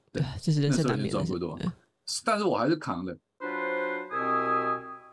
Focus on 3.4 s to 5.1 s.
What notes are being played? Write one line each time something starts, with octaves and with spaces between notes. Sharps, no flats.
F#3 D4 F4 B4 C5
C2 B2 C4 E4 G#5 D#6